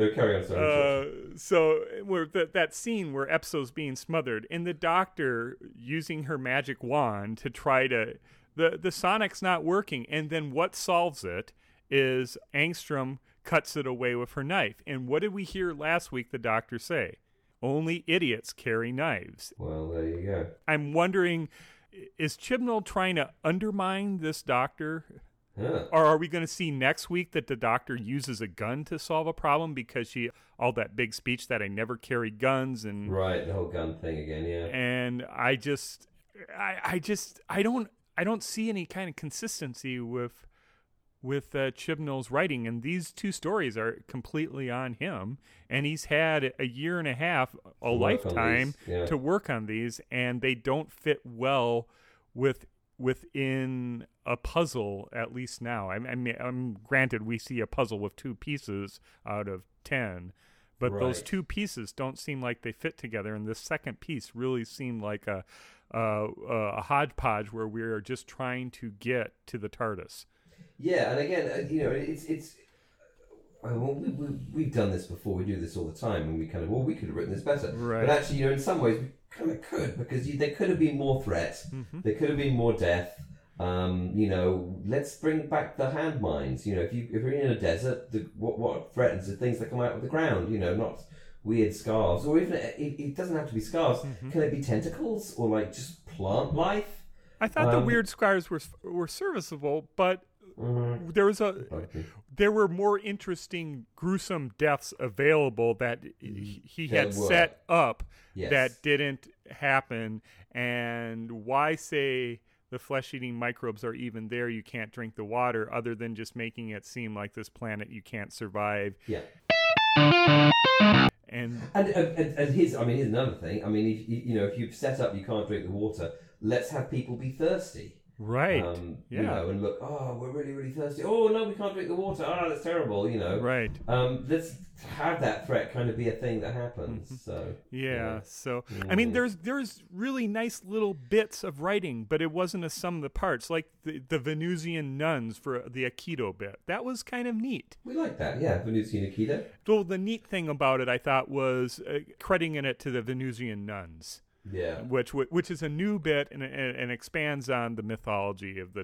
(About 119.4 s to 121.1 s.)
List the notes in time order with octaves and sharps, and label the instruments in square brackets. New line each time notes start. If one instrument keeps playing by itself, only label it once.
[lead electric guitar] E5
A5
D3
F4
D3
A#5
C5
G#3
C2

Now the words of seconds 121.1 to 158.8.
and And, and, and- here's, I mean, here's another thing. I mean, if, you know, if you've set up you can't drink the water, let's have people be thirsty. Right Um, yeah You know, and look, oh, we're really, really thirsty. Oh, no, we can't drink the water. Oh, that's terrible, you know. right Um, let's have that threat kind of be a thing that happens. So, Mm-hmm. Yeah. So I Mm-hmm. mean, there's there's really nice little bits of writing, but it wasn't a sum of the parts. Like the, the Venusian nuns for the Aikido bit. That was kind of neat. we like that. Yeah, Venusian Aikido. Well, the neat thing about it, I thought, was uh, crediting it to the Venusian nuns, Yeah. which which is a new bit and, and, and expands on the mythology of the